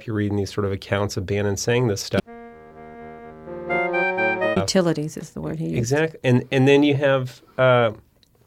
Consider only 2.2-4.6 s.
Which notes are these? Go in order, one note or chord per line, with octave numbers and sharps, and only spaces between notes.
A#3
D#2
A#3
D#2
D#2
F3
F#3 F5
F#3 G5
A2 G5
A2 D#5